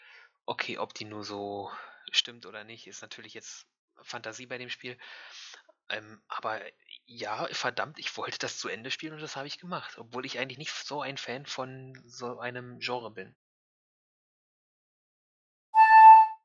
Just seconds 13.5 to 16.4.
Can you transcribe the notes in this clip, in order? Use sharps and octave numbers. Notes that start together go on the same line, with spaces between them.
A5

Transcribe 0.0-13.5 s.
Okay, ob die nur so stimmt oder nicht, ist natürlich jetzt Fantasie bei dem Spiel. Ähm, aber ja, verdammt, ich wollte das zu Ende spielen und das habe ich gemacht, obwohl ich eigentlich nicht so ein Fan von so einem Genre bin.